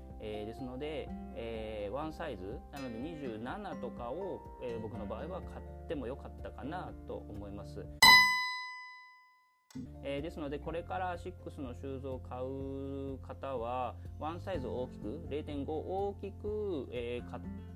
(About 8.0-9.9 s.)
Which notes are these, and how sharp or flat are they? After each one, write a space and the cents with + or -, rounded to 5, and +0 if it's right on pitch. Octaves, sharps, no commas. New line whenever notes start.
B5 +25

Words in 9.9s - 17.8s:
えですのでこれから6のシューズを買う方はワンサイズ大きく0.5大きく、え買って